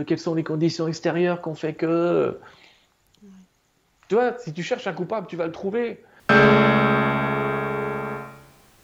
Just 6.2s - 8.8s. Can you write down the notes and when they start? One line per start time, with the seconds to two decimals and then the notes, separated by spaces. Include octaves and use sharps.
6.29 C#2 A3 G#4 D5 E6 G6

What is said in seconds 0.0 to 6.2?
Quelles sont les conditions extérieures qu'on fait que... Tu vois, si tu cherches un coupable, tu vas le trouver.